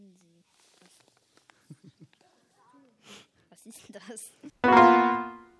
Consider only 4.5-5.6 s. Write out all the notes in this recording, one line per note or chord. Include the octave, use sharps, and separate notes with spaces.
A#3 B3 F4 F#4